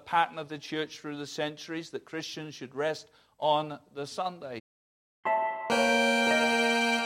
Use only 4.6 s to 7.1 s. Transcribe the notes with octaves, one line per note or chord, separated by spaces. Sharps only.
E5 A5 C6
A#3 B4 C#5 G5
A#4 D#5